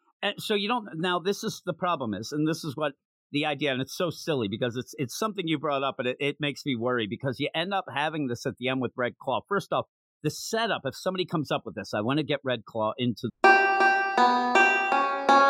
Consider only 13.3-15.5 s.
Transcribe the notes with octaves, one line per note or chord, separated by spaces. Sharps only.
G4
G4
B3
G4
C#4
C#4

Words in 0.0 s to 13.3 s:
And so you don't. Now, this is the problem is, and this is what the idea, and it's so silly because it's it's something you brought up, and it, it makes me worry because you end up having this at the end with Red Claw. First off, the setup, if somebody comes up with this, I want to get Red Claw into